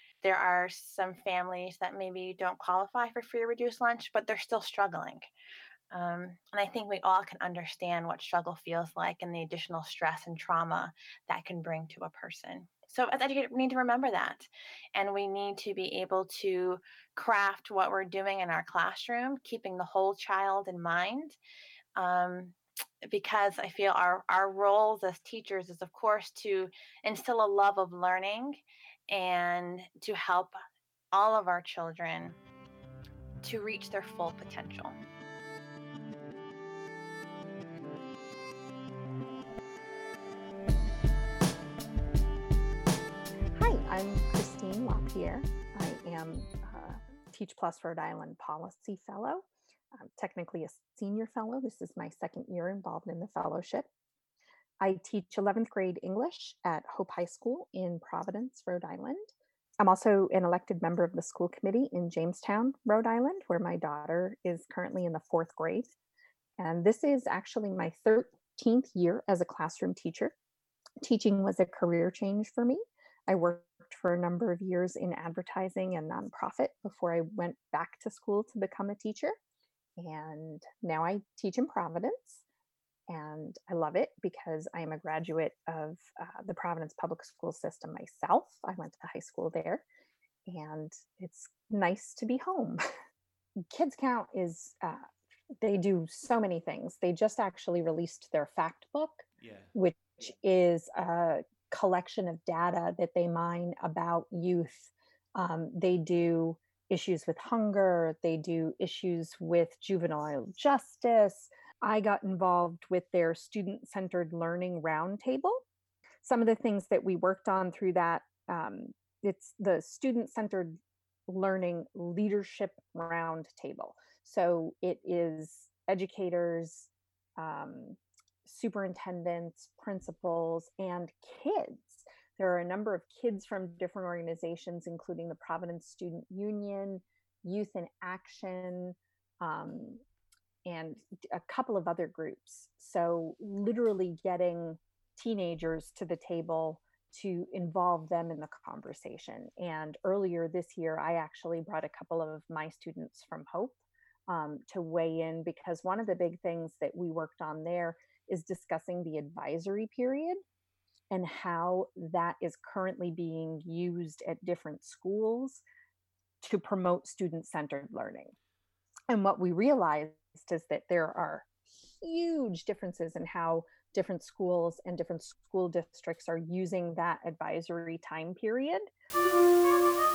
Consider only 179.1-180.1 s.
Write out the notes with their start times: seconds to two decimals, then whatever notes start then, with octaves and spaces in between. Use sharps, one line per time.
179.14 F4 D5
179.23 F#4
179.30 F4
179.64 C#5
179.70 D5
179.85 D5
179.99 D#5